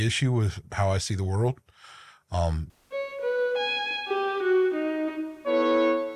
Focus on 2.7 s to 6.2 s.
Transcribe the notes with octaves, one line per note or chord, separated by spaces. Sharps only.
C#5
B4
G#5
G4
F#4
D#4
B3 E4 A4 B4 C#5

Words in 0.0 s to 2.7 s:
issue with how I see the world. Um,